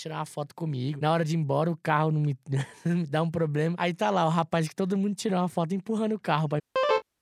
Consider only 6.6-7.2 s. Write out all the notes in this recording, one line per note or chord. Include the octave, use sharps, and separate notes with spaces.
C5
D5
A4 C5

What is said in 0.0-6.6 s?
tirar uma foto comigo. Na hora de ir embora, o carro não me, me dá um problema. Aí tá lá, o rapaz que todo mundo tirou uma foto empurrando o carro ir